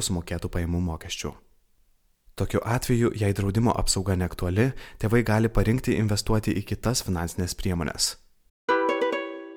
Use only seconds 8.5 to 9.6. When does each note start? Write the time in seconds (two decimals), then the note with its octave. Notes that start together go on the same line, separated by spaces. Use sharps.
8.69 E4 G4 B4
8.89 C#5
9.01 B4
9.12 C#5